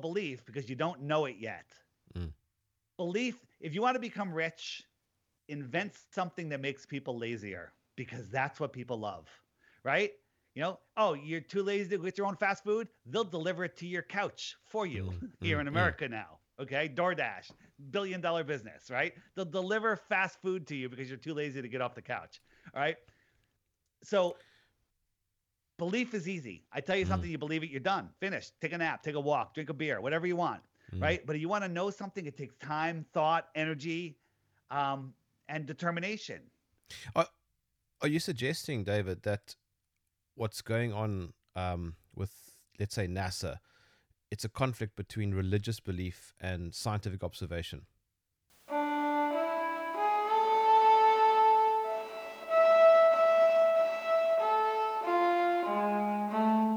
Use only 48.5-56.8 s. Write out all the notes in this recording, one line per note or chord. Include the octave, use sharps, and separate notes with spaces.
D4
E4
G#4
A4
E5
E5
E5
E5
A4
F4
G#3
A3